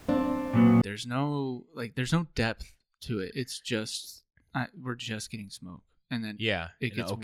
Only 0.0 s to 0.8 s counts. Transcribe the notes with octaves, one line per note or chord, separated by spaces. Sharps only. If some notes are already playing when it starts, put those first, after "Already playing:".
C4 D4
A#2 F#3 B3